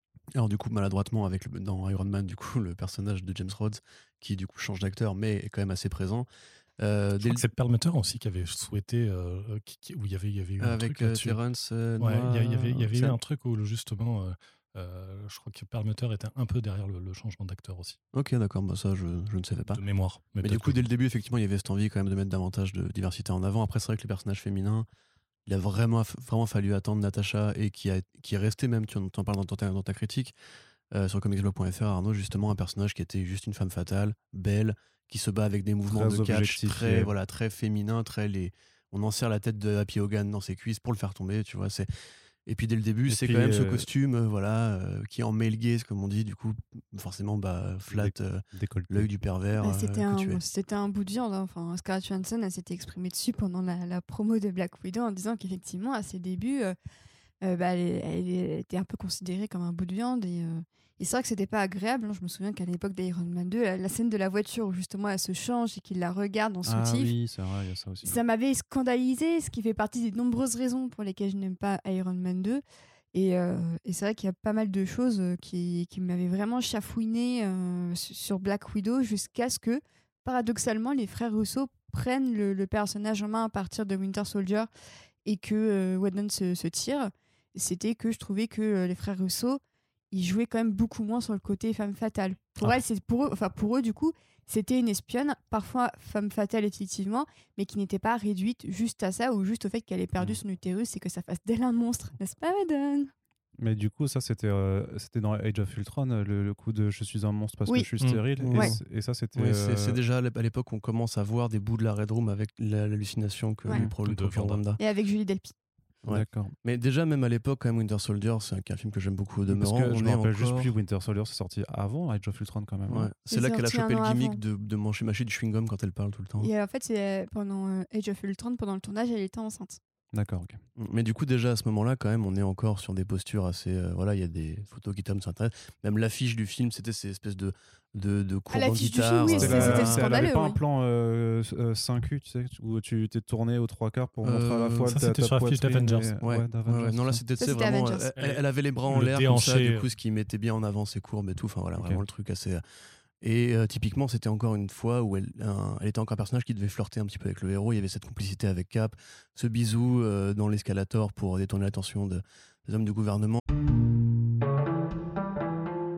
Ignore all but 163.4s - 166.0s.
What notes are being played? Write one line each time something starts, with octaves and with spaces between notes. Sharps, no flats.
D3
A#2
C#3
D3
E3
F3
G3
D3
E3
F3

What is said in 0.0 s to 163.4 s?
alors du coup, maladroitement, avec le, dans Iron Man, du coup, le personnage de James Rhodes, qui du coup change d'acteur, mais est quand même assez présent. Euh, c'est Perlmutter aussi qui avait souhaité, euh, où il y avait, il y avait eu un avec truc Terrence. ouais, il y, avait, il y avait eu un truc où justement. je crois que Perlmutter était un peu derrière le, changement d'acteur aussi. Ok, d'accord, bah ça je, je, ne savais pas. De mémoire. Mais, mais du coup, dès le début, effectivement, il y avait cette envie quand même de mettre davantage de diversité en avant. Après, c'est vrai que les personnages féminins, il a vraiment, vraiment fallu attendre Natacha et qui, a, qui est resté même, tu en, parles dans ta, dans ta critique, euh, sur comicsblog.fr, Arnaud, justement, un personnage qui était juste une femme fatale, belle, qui se bat avec des mouvements de catch très, voilà, très féminins, très les... on en serre la tête de Happy Hogan dans ses cuisses pour le faire tomber, tu vois, c'est et puis dès le début, c'est quand même ce euh, costume, euh, voilà, euh, qui est en male gaze, comme on dit, du coup, forcément, bah, flat l'œil du pervers. Bah, c'était un, un, bout de viande. Hein. Enfin, Scarlett Johansson a s'était exprimée dessus pendant la, promo de Black Widow en disant qu'effectivement, à ses débuts, bah, elle, était un peu considérée comme un bout de viande et et c'est vrai que c'était pas agréable. Hein. Je me souviens qu'à l'époque d'Iron Man 2, la, scène de la voiture où justement elle se change et qu'il la regarde en soutif. Ah oui, c'est vrai, il y a ça aussi. Ça m'avait scandalisé, ce qui fait partie des nombreuses raisons pour lesquelles je n'aime pas Iron Man 2. Et, euh, et c'est vrai qu'il y a pas mal de choses euh, qui, qui m'avaient vraiment chafouiné euh, sur Black Widow jusqu'à ce que, paradoxalement, les frères Russo prennent le, personnage en main à partir de Winter Soldier et que Whedon se, se tire. C'était que je trouvais que les frères Russo ils jouaient quand même beaucoup moins sur le côté femme fatale. Pour, ah. c'est pour, eux, enfin pour eux, du coup, c'était une espionne, parfois femme fatale effectivement, mais qui n'était pas réduite juste à ça ou juste au fait qu'elle ait perdu mm. son utérus et que ça fasse d'elle un monstre, n'est-ce pas, Madone? Mais du coup, ça, c'était euh, c'était dans Age of Ultron, le, coup de je suis un monstre parce que je suis mm. stérile. Et, ça, c'était. Euh, c'est déjà à l'époque on commence à voir des bouts de la Red Room avec l'hallucination que lui procure Et avec Julie Delpy. D'accord. Mais déjà, même à l'époque, quand même, Winter Soldier, c'est un, film que j'aime beaucoup de Parce que je me rappelle juste plus, Winter Soldier, c'est sorti avant Age of Ultron quand même. Hein. C'est là qu'elle a chopé le gimmick de, de manger mâcher du chewing-gum quand elle parle tout le temps. Et en fait, c'est pendant euh, Age of Ultron, pendant le tournage, elle était enceinte. D'accord, ok. Mais du coup, déjà à ce moment-là, quand même, on est encore sur des postures assez. Euh, voilà, il y a des photos qui tombent sur Internet. Même l'affiche du film, c'était ces espèces de, de, de courbes en guitare. Oui, c'était Elle avait pas un plan 5U, euh, euh, tu sais, où tu t'es tourné aux trois quarts pour montrer à la fois ça, c'était sur l'affiche d'Avengers. Ouais, non, là, c'était vraiment. Elle, avait les bras en l'air, comme ça, du coup, ce qui mettait bien en avant ses courbes et tout. Enfin, voilà, vraiment le truc assez. Et euh, typiquement, c'était encore une fois où elle, elle, était encore un personnage qui devait flirter un petit peu avec le héros. Il y avait cette complicité avec Cap, ce bisou euh, dans l'escalator pour détourner l'attention de, des hommes du gouvernement.